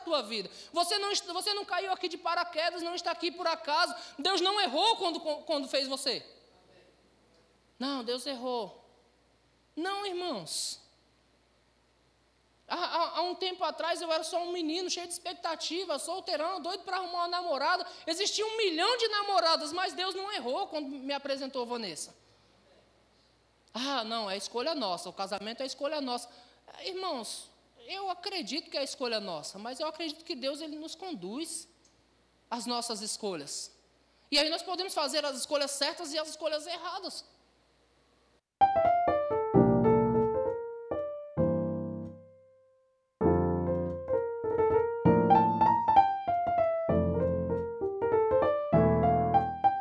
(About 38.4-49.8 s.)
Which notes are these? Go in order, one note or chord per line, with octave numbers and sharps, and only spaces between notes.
G5
E5
F5
D5
A4
C2 A#2 F3 A#3 D4 G4
A4
A4
C5
A#4
D5
G2 E3 A#3 C5
F2 D3 G3 C4 F4 A4
C5
C5
A#4
A4
A#4
A4
A4
A#4
A2 F3 A#3 D4 A#4
G5
A5
A5
A#5
A5
G5
F5
F5
E5
F1 F2 E3 A3 D5
A#4
C5
A#4
G4
A#4
A4
C5
D5
E1 E2 E3 A3 E4 E5
F5
G5
G5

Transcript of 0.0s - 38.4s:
a tua vida. Você não, você não caiu aqui de paraquedas, não está aqui por acaso. Deus não errou quando, quando fez você. Não, Deus errou. Não, irmãos. Há, há, há, um tempo atrás eu era só um menino cheio de expectativa, solteirão, doido para arrumar uma namorada. Existia um milhão de namoradas, mas Deus não errou quando me apresentou Vanessa. Ah, não, é escolha nossa, o casamento é escolha nossa. Irmãos, eu acredito que é escolha nossa, mas eu acredito que Deus ele nos conduz às nossas escolhas. E aí nós podemos fazer as escolhas certas e as escolhas erradas.